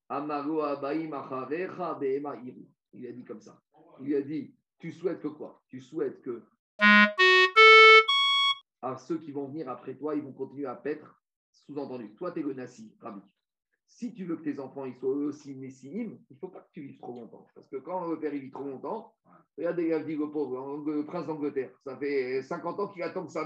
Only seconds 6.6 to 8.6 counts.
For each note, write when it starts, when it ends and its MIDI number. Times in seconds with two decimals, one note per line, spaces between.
6.81 7.04 56
7.19 7.45 66
7.56 7.98 69
8.08 8.51 85